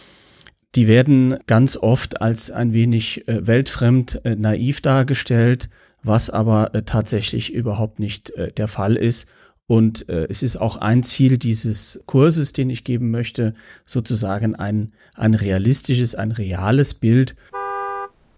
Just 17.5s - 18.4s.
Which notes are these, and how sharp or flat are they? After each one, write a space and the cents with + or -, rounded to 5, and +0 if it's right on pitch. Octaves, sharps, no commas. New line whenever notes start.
G4 +30 B4 +0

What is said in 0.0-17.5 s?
Die werden ganz oft als ein wenig äh, weltfremd, äh, naiv dargestellt, was aber äh, tatsächlich überhaupt nicht äh, der Fall ist. Und äh, es ist auch ein Ziel dieses Kurses, den ich geben möchte, sozusagen ein, ein realistisches, ein reales Bild